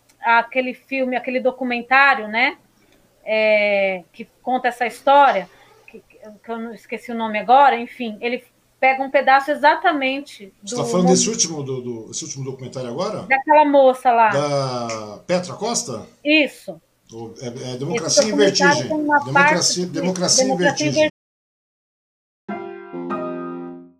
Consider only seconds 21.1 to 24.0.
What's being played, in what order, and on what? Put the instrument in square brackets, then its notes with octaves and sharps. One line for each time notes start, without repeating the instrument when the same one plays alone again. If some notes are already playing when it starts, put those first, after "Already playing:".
[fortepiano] G3 F4 F5
[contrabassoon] F2
[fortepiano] G3 D#5 D#6